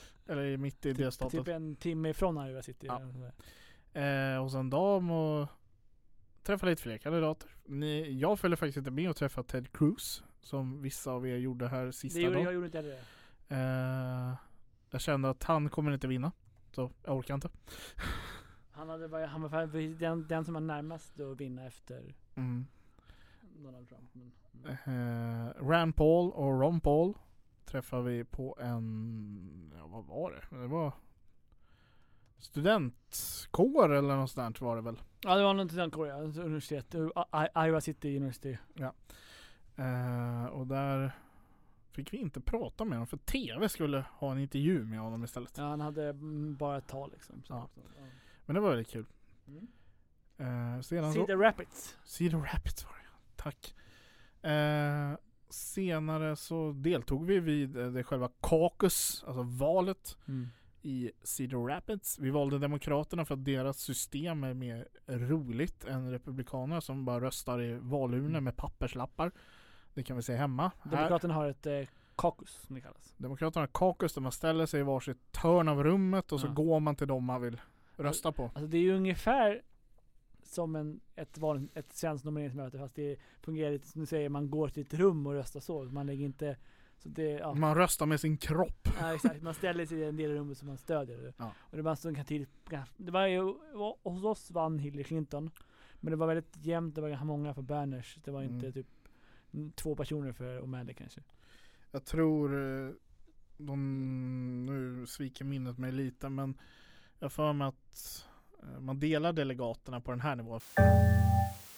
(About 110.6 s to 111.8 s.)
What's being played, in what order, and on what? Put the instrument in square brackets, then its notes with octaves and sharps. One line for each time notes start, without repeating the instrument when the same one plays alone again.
[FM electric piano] F2 A2 G#3 D5 G5 A6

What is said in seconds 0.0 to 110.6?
Eller mitt i typ, delstaten. typ en timme ifrån Iowa City. Ja. eller sådär. Eh, hos en dam och träffade lite fler kandidater. Ni, jag följde faktiskt inte med och träffade Ted Cruz. Som vissa av er gjorde här sista Det gjorde, dagen. jag gjorde inte heller det. Eh, jag kände att han kommer inte vinna. Så jag orkar inte. Han, hade, bara- han var den, den som var närmast att vinna efter Mm. Donald Trump. Men, mm. Eh, Rand Paul och Ron Paul träffade vi på en, ja vad var det? Det var studentkår eller något sånt var det väl. Ja det var något sånt Korea, universitet. Iowa City University. Eh, och där fick vi inte prata med honom för TV skulle ha en intervju med honom istället. Ja, han hade mm, bara ett tal liksom. Ja. Men det var väldigt kul. Mm. Eh, sedan Cedar Rapids. Cedar Rapids var det Tack. Eh, senare så deltog vi vid eh, det själva caucus, alltså valet Mm. i Cedar Rapids. Vi valde Demokraterna för att deras system är mer roligt än Republikanerna som bara röstar i valurnor Mm. med papperslappar. Det kan vi se hemma. Här, Demokraterna har ett eh, caucus som det kallas. Demokraterna har caucus där man ställer sig i varsitt hörn av rummet och så Ja. går man till dem man vill rösta på. Alltså det är ju ungefär som en, ett, vanligt, ett svenskt nomineringsmöte fast det fungerar lite som du säger, man går till ett rum och röstar så. Man lägger inte, det, ja. Man röstar med sin kropp. ja exakt, man ställer sig i en del av rummet som man stödjer. Ja. Och det var stund kan till, det var ju, hos oss vann Hillary Clinton. Men det var väldigt jämnt, det var ganska många för Berners. Det var inte Mm. typ två personer för O'Malley kanske. Jag tror eh, de, nu sviker minnet mig lite men jag för mig att eh, man delar delegaterna på den här nivån.